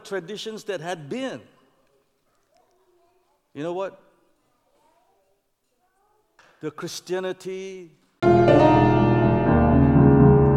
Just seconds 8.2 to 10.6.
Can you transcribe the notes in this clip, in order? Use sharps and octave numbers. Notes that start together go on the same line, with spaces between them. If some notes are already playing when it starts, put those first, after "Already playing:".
E1 F4
D3 D4
D#4
E1
E1
E1
D#2
C#3
C#2
C#2